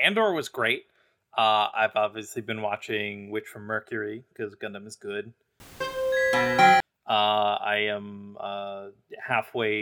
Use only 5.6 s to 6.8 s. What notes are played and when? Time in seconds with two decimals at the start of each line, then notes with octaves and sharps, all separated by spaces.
5.80 C5
6.12 G#6 B6
6.33 B2
6.59 F#3 G5 F6 A#6 B6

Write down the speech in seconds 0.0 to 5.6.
Andor was great. Uh, I've obviously been watching Witch from Mercury because Gundam is good.